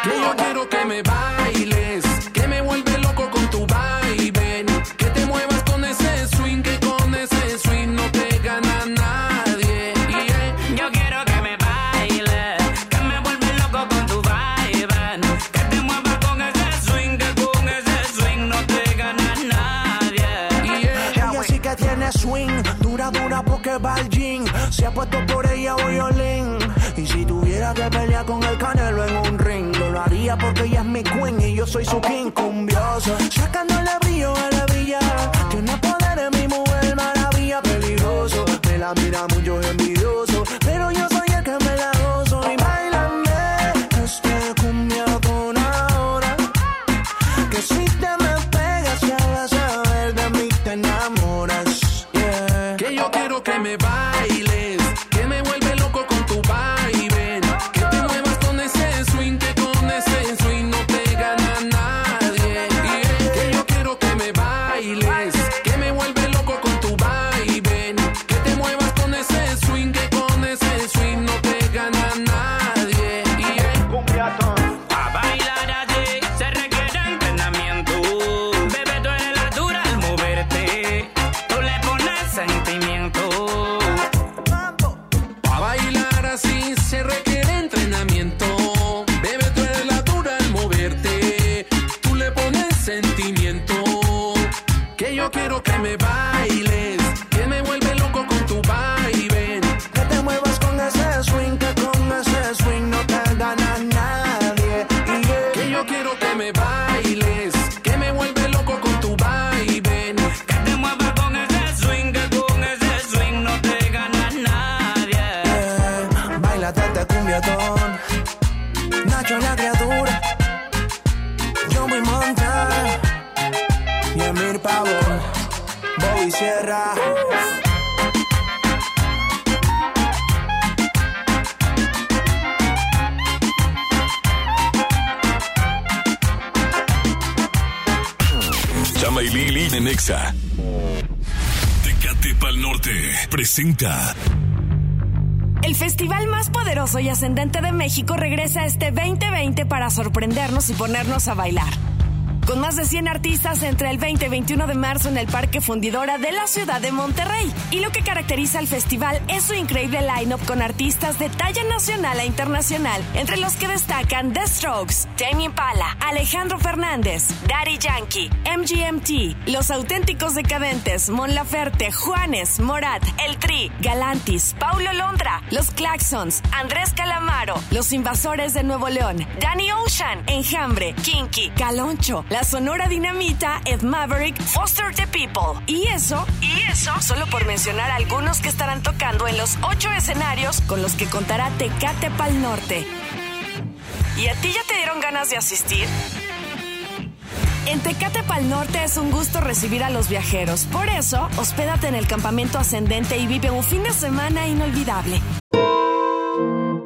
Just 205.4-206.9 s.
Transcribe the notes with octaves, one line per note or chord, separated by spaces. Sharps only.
E4 A#4 C5
E3 A#3 C5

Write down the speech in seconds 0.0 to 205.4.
Yo quiero que me bailes, Se ha puesto por ella violín. Y si tuviera que pelear con el canelo en un ring, lo haría porque ella es mi queen y yo soy su king cumbioso. Sacándole brillo a la brilla. Tiene poder en mi mujer, maravilla, peligroso. Me la mira mucho envidioso, El festival más poderoso y ascendente de México regresa este 2020 para sorprendernos y ponernos a bailar. Con más de 100 artistas entre el 20 y 21 de marzo en el Parque Fundidora de la ciudad de Monterrey. Y lo que caracteriza al festival es su increíble line-up con artistas de talla nacional e internacional, entre los que destacan The Strokes, Tame Impala, Alejandro Fernández, Daddy Yankee, MGMT, Los Auténticos Decadentes, Mon Laferte, Juanes, Morat, El Tri, Galantis, Paulo Londra, Los Claxons, Andrés Calamaro, Los Invasores de Nuevo León, Danny Ocean, Enjambre, Kinky, Caloncho, La Sonora Dinamita, Ed Maverick, Foster the People. Y eso, y eso, solo por mencionar algunos que estarán tocando en los ocho escenarios con los que contará Tecate Pal Norte. ¿Y a ti ya te dieron ganas de asistir? En Tecate Pal Norte es un gusto recibir a los viajeros. Por eso, hospédate en el campamento ascendente y vive un fin de semana inolvidable.